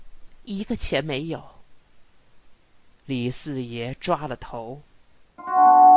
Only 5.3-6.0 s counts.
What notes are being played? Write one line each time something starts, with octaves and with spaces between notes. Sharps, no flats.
F4
F#4
D4
B3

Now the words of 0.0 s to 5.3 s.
：“一个钱没有。”李四爷抓了头，